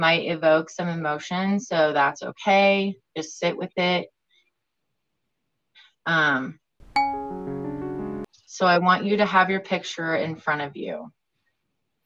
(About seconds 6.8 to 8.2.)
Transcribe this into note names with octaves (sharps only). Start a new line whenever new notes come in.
C#4 G#5
G#4
F#3
C#3
D4
F#4
G#3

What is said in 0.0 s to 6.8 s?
might evoke some emotion, so that's okay. Just sit with it. Um,